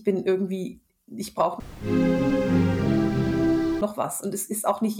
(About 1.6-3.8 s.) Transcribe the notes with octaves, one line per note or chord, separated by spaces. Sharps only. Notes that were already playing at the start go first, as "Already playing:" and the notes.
G#2 F3 C4 G#4 C5
C3 G3 C#4 G#4 C5
G2 F3 C4 G4 A#4
C#3 E3 G#3 E4 G4
E2 C3 E3 G3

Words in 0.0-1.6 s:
bin irgendwie, ich brauche